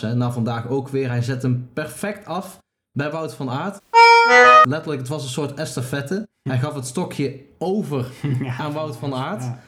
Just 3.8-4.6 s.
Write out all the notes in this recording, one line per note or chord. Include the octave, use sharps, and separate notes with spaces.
A#4
B3
D#5